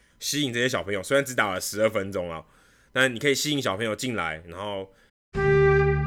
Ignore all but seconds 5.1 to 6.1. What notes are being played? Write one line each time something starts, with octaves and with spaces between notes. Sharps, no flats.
D2 C#3 G4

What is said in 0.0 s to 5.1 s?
吸引这些小朋友。虽然只打了十二分钟啊，但你可以吸引小朋友进来，然后